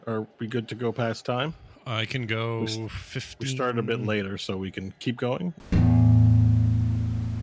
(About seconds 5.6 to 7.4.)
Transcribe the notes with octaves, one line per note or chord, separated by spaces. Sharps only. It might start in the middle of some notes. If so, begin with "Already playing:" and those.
E2 A2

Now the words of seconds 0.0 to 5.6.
Are we good to go past time? I can go We 15. We started a bit later, so we can keep going.